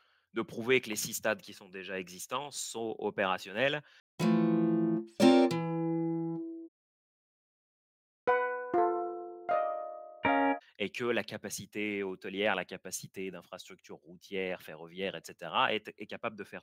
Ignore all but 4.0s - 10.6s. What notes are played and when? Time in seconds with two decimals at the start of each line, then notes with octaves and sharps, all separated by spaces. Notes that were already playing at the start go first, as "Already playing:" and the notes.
4.19 E3 F3 A3
5.20 C4 F4 A4 A#4 C#5 D5
5.51 E3
8.27 B4 F#5
8.74 F4 A4
9.49 D5 D#5 F5
10.25 C#4 A#4 D#5 F5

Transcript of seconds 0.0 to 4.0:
de prouver que les six stades qui sont déjà existants sont opérationnels